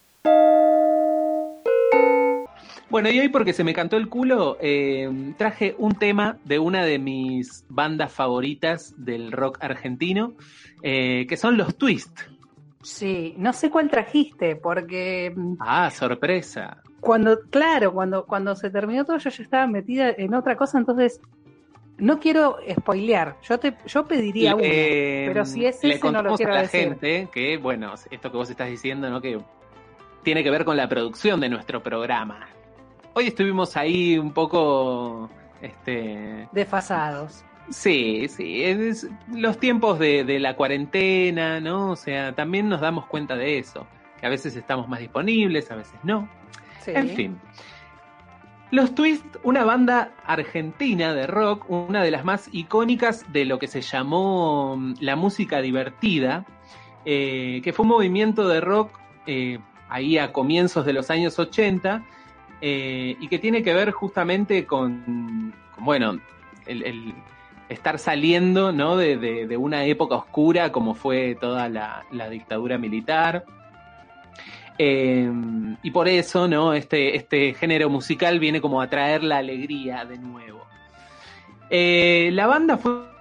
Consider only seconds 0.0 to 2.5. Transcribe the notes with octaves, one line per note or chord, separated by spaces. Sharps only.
D#4 D#5 F5
A#4 C5
C#4 B4 A5 C#7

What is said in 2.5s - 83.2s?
Bueno, y hoy porque se me cantó el culo, eh, traje un tema de una de mis bandas favoritas del rock argentino, eh, que son los Twist. Sí, no sé cuál trajiste, porque... Mm, ah, sorpresa. Cuando, claro, cuando, cuando se terminó todo, yo ya estaba metida en otra cosa, entonces no quiero spoilear. Yo te, yo pediría uno, pero si es ese no lo quiero a la decir. gente que, bueno, esto que vos estás diciendo, ¿no? Que tiene que ver con la producción de nuestro programa. Hoy estuvimos ahí un poco, este, desfasados. Sí, sí, es los tiempos de, de, la cuarentena, ¿no? O sea, también nos damos cuenta de eso, que a veces estamos más disponibles, a veces no. En fin. Los Twist, una banda argentina de rock, una de las más icónicas de lo que se llamó mm, la música divertida, eh, que fue un movimiento de rock eh, ahí a comienzos de los años 80 eh, y que tiene que ver justamente con, bueno, el, estar saliendo ¿no? de, una época oscura como fue toda la, la dictadura militar. Eh, y por eso, ¿no? Este, este género musical viene como a traer la alegría de nuevo. Eh, la banda fue